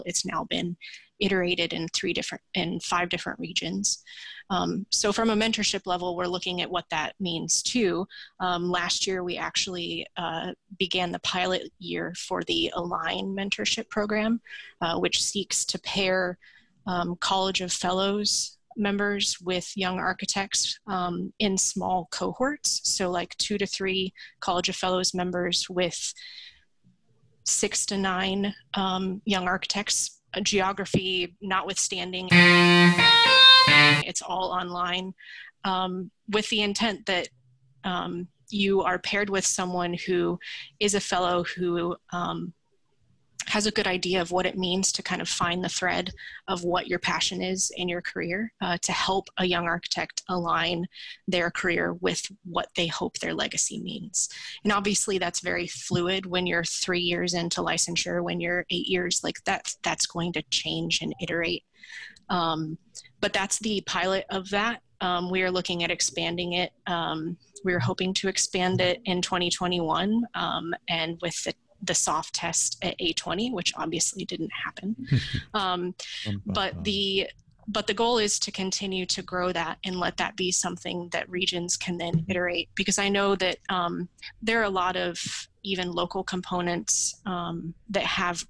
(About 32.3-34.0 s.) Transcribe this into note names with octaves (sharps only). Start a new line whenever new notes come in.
F3
A#4
C5
D3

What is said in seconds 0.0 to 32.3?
It's now been iterated in three different, in five different regions. Um, so from a mentorship level, we're looking at what that means too. Um, last year, we actually uh, began the pilot year for the Align mentorship program, uh, which seeks to pair um, College of Fellows members with young architects um, in small cohorts. So, like two to three College of Fellows members with six to nine um, young architects. Geography notwithstanding,